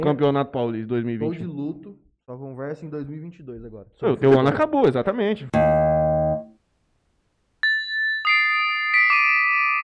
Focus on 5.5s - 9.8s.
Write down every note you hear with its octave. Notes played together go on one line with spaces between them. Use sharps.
D#2
A6
D#6 C7 D7
B6 D7
D6 D#7